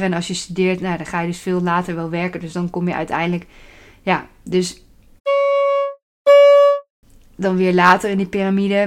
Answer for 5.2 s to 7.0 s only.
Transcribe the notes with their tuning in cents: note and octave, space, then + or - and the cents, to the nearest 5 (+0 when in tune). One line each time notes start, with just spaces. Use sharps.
C#5 +15
C#5 +45